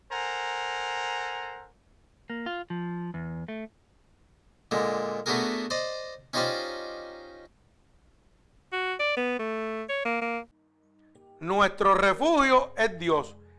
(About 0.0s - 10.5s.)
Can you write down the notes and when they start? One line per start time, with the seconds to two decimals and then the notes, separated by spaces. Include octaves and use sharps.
0.12 A4 A#4 C5 F#5 G#5 A#5
2.30 A#3
2.46 F4
2.70 F3
3.14 E2
3.48 A3
4.71 A#2 D3 G#3
5.26 A3 B3 D4 F#4 G#4 A#4
5.70 C5 D5 D#5
6.33 C#4 D#4 F4 G4 C5 D5
8.72 F#4
9.00 D5
9.17 B3
9.39 A3
9.89 C#5
10.05 A#3
10.21 A#3